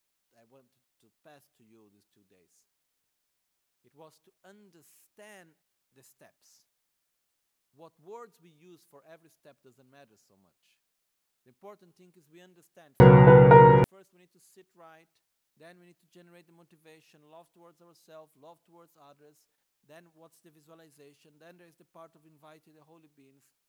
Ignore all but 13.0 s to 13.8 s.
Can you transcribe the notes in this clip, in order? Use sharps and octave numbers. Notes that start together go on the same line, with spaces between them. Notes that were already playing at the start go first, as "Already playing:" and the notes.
Already playing: C#2 B2 F#3 B3 A#4
B4
A#4